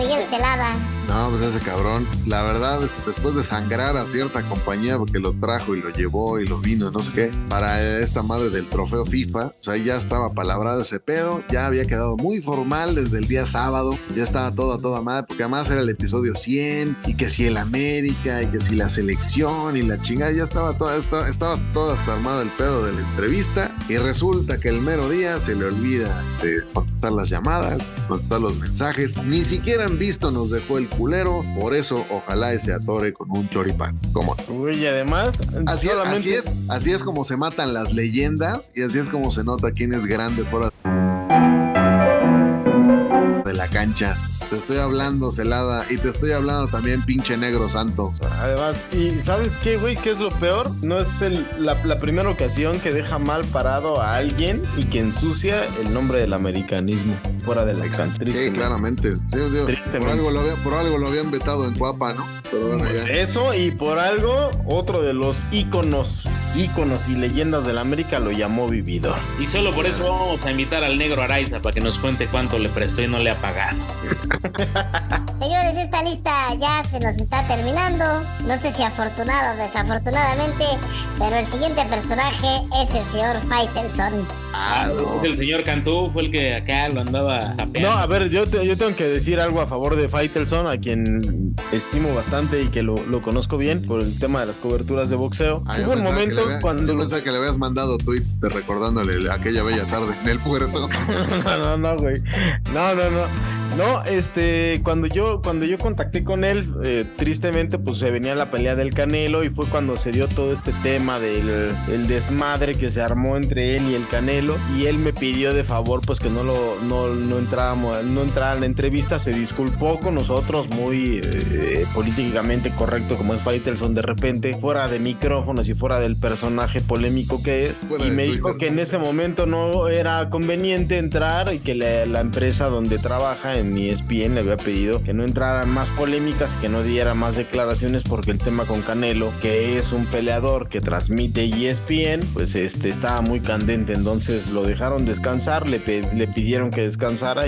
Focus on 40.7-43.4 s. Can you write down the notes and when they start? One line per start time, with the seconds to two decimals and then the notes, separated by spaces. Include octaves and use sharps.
40.85 F#2
41.30 E3 B3 G5
41.75 F#2 E5
42.00 D5
42.06 C5
42.20 E3 B3
42.66 B2 B4
42.89 C5
43.10 F#3 C4 G5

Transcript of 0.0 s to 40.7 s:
Miguel Celada. No, pues ese cabrón, la verdad después de sangrar a cierta compañía porque lo trajo y lo llevó y lo vino, no sé qué, para esta madre del trofeo FIFA, o sea, ya estaba palabrado ese pedo, ya había quedado muy formal desde el día sábado, ya estaba todo a toda madre, porque además era el episodio 100 y que si el América y que si la selección y la chingada, ya estaba todo, estaba, todo hasta armado el pedo de la entrevista y resulta que el mero día se le olvida este, contestar las llamadas, contestar los mensajes, ni siquiera han visto nos dejó el culero, por eso ojalá y se atore con un choripán. ¿Cómo? Uy, además, Así, es- así es, así es como se matan las leyendas y así es como se nota quién es grande fuera